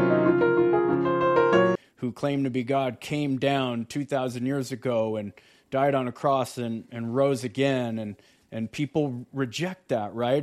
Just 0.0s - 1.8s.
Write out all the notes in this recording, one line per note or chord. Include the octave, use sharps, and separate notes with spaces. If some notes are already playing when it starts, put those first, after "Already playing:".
Already playing: C3 D#3 F#3 C4 C#4 F4
D#4
C#3 F3 F4
A#4
F4
G#4
C#3 F3
C5
C5
A#4
A#2 F#3 C#5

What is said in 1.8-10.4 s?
who claimed to be God came down 2000 years ago and died on a cross and, and rose again and and people reject that, right?